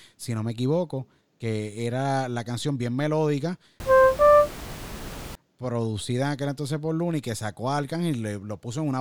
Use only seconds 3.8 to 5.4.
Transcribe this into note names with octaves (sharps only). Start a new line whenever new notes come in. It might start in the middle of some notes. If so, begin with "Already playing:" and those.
C5
D5